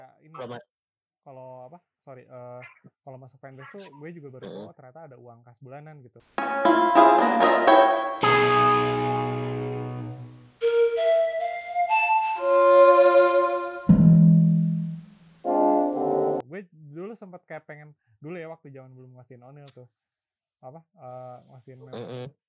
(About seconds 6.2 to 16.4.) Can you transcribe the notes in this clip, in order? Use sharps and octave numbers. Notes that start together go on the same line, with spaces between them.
C#4
E4 F4
E4 F4 G#4 C5 F5
A#3 B3 D4
F4 A#4 C#5 D#5 E5
E4 C#5 G5
B2 D#4 G#4
A#4
E5
F5
A5
F4 C#5
E3 F#3 G#3
G#3 C4 D4 F4
A1 D#2 D3 C4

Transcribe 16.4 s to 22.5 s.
Gue dulu sempat kayak pengen dulu ya waktu zaman belum ngasihin onil tuh apa eh ngasihin member